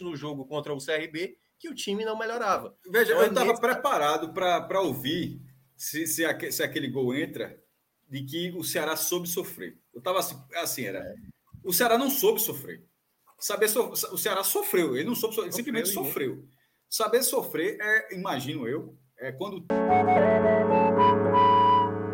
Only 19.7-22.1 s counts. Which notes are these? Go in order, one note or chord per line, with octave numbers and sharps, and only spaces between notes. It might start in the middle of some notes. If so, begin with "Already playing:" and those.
Already playing: F#3 A3 C#4
G#2 F#5
F#5
F#3 A3 C#4 D5
E5
G#2 E5
F#3 A3 C#4 A5
G#2 B5
F#3 A3 C#4
B5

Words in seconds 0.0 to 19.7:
no jogo contra o CRB, que o time não melhorava. Veja, então, eu estava nesse... preparado para ouvir se, se, aquele, se, aquele gol entra, de que o Ceará soube sofrer. Eu estava assim, assim, era. O Ceará não soube sofrer. Saber so, o Ceará sofreu, ele não soube, ele simplesmente sofreu. Saber sofrer é, imagino eu, é quando